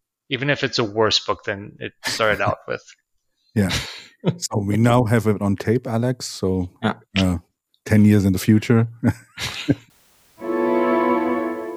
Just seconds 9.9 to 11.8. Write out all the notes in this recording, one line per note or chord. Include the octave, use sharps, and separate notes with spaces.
B3 E4 F4 A4 C#5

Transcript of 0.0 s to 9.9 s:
even if it's a worse book than it started out with. Yeah. so we now have it on tape, Alex. So yeah. uh, 10 years in the future,